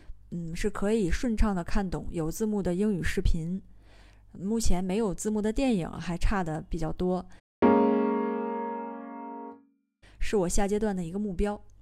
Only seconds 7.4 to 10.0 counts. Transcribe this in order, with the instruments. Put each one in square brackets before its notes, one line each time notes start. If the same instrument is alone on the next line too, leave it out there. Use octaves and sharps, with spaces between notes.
[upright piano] G#3 A#3 C#4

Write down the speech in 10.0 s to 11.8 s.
是我下阶段的一个目标。